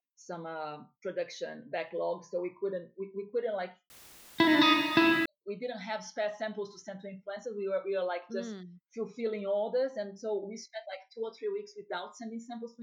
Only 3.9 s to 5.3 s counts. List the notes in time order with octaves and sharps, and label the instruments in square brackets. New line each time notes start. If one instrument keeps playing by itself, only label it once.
[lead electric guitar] E4
D#4
D4
D#4
E4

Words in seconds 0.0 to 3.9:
some uh, production backlog, so we couldn't we, we couldn't like